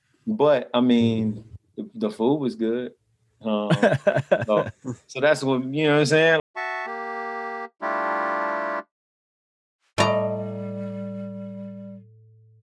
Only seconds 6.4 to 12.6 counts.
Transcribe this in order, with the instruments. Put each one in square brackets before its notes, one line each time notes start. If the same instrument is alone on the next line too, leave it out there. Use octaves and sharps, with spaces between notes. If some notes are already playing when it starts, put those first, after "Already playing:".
[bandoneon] F#4 E5 A5 C#6
A#3 G4
G3 A3 D4 E4 F4 G4
[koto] A2 A#5 [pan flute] G3 [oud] D5 D#5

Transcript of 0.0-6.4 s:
but I mean, the, the food was good. Um, so, so that's what you know what I'm saying.